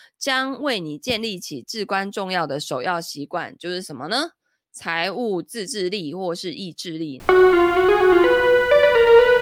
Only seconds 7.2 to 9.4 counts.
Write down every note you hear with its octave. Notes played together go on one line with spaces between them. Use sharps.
F#4
F4
F#4
G#4
F#4
F4
B4
D5
B4
A#4
A#4
B4